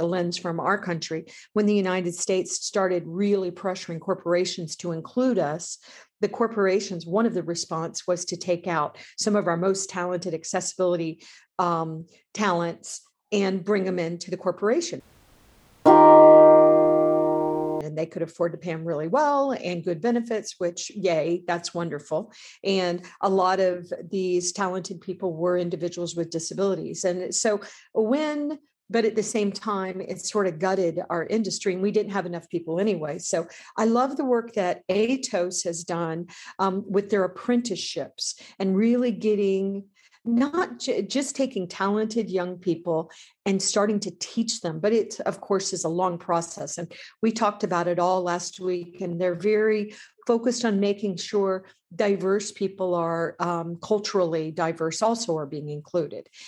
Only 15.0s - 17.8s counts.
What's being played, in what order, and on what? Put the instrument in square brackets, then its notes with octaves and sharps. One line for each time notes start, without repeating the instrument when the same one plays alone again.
[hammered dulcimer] D#3 F4 G4 A#4